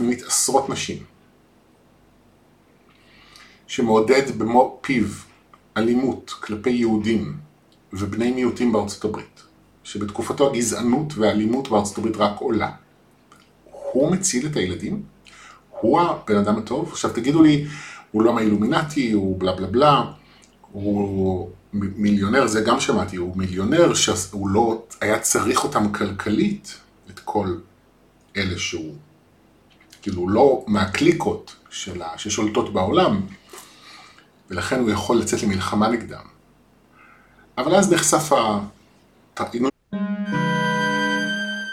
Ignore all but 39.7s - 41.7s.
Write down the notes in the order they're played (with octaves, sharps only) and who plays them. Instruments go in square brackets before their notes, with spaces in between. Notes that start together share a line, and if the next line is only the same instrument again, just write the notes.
[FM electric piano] G3 [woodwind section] G#3
[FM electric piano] D3 F3 D4 [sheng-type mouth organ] B4 [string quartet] G6